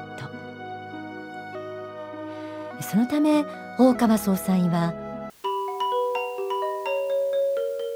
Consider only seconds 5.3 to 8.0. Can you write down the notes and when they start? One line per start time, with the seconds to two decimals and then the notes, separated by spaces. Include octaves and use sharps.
5.44 G4 B5
5.68 F#5
5.80 B5
5.92 B4
6.15 F#5 A#5
6.38 G4
6.50 B5
6.62 D#5
6.86 C#5 A#5
7.10 C#5
7.33 C#5
7.57 A#4
7.79 A#4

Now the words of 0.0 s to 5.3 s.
と。そのため大川総裁は